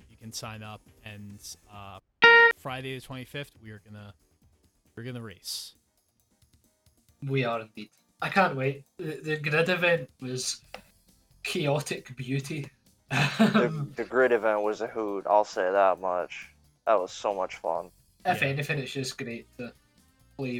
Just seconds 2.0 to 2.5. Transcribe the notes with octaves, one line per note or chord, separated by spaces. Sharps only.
A#4